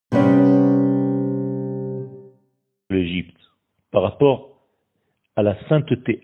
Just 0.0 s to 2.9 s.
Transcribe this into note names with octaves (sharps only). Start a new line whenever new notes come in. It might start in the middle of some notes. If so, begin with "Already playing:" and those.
C3 G3 B3 C#4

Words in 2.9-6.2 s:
l'Égypte par rapport à la sainteté